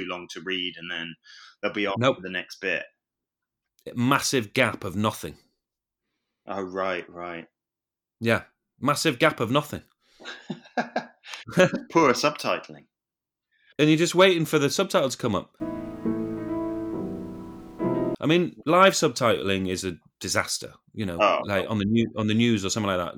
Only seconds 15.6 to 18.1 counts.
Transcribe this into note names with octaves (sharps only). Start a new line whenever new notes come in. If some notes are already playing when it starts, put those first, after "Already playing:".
Already playing: A2 E3 B3 D#4 E4
A2 E3 A3
D#4
E4
G2 D#3 F#3 B3
C3 F3 G#3 B3 E4
D#4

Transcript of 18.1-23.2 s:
I mean live subtitling is a disaster you know Oh. like on the new on the news or something like that.